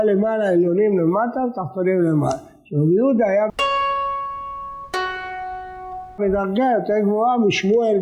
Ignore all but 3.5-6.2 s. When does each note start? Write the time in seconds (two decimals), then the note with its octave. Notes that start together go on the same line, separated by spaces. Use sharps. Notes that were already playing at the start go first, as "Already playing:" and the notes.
3.59 C#5
4.94 F#4